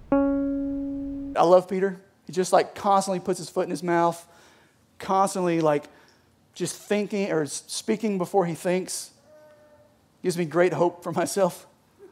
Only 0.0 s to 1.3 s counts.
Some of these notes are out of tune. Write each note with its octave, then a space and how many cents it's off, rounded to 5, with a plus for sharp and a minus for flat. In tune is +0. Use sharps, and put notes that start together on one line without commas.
C#4 +5